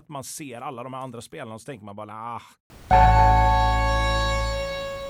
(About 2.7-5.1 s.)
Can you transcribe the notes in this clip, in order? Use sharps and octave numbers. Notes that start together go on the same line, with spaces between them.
A1 C#5 F#5 A5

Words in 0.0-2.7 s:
att man ser alla de här andra spelarna och så tänker man bara, ah,